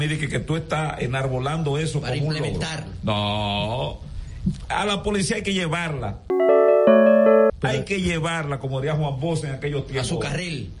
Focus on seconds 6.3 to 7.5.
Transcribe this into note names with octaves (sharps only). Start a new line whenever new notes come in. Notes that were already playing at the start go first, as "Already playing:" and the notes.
Already playing: C#4 F#4
E5
A4 D5
D5
A3 C#5
D5
A4 C#5